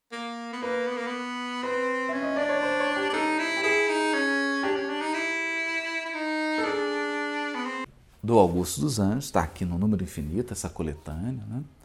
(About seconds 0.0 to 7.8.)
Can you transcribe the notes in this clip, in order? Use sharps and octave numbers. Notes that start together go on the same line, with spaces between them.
A#3
B3
A#3 B4
B3
A#3
B3
C4 B4
C#4 E5
D#5
D4 D5
C#5
C5
C#5
G4
D4
D#4 A4
E4
G4
E4 G#4
D#4
C#4
D4 G4
C#4
D4
D#4
E4
E4
D#4
A4
D4 G#4
B3
C4